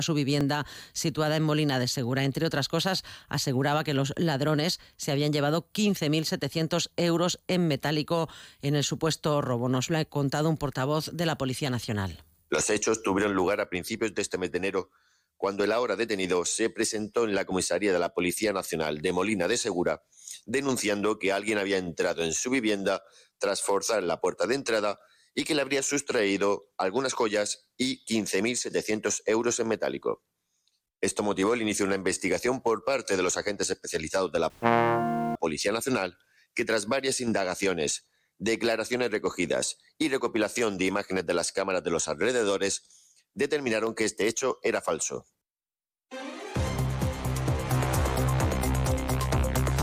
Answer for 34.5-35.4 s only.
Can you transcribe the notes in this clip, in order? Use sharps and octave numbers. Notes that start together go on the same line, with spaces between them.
A#2 D#3 A#3 F4 C5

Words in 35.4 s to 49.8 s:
Policía Nacional, que tras varias indagaciones, declaraciones recogidas y recopilación de imágenes de las cámaras de los alrededores, determinaron que este hecho era falso.